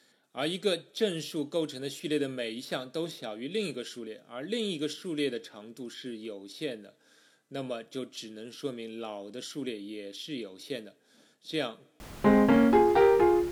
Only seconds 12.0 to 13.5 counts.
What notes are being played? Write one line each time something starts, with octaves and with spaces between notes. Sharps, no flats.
G#3 C4
A#3 C#4
F4 G#4
G4 A#4
F4 G#4